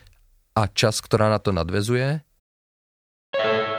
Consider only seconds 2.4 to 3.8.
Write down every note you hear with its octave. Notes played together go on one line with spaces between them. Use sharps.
A4 C#5 E5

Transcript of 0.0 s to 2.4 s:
a čas, ktorá na to nadvezuje,